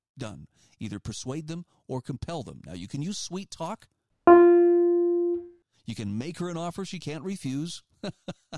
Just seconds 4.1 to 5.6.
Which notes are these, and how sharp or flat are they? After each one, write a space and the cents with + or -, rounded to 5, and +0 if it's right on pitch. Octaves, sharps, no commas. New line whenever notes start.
F4 -10